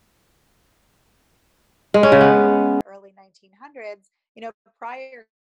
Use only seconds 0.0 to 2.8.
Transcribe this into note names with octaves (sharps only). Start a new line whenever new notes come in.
G#3
C#4
C#3
B3